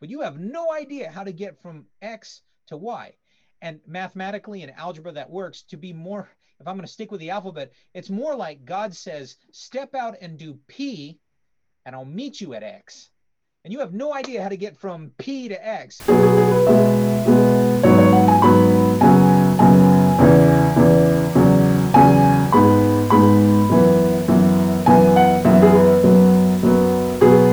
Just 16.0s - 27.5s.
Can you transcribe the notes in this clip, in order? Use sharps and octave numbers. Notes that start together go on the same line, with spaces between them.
B2 F#3 B3 G#4
G#4
G#4
B4
B2 G#3 B3 E5
B2 G#3 B3
G#2 F#3 B3 C#5
C#5
F#5
G#5
G#2 F#3 B3 B5
F#2 C#3 F#3 B3 G#5
F#2 C#3 F#3 B3 G#5
E2 C#3 E3
E2 C#3 E3
E2 C#3 F#3
E2 C#3 F#3 G#5
G#2 G#3 B3 B5
G#2 G#3 B3 B5
F#2 E3 B3
F#2 E3 B3
F#2 E3 B3 G#5
F#5
F#2 E3 B3 E5
G#4
B4
F#2 F#3 B3
F#2 F#3 B3
B2 F#3 B3 G#4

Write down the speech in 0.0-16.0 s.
but you have no idea how to get from X to Y. And mathematically and algebra that works to be more if i'm going to stick with the alphabet it's more like god says step out and do p and i'll meet you at x. And you have no idea how to get from p to x.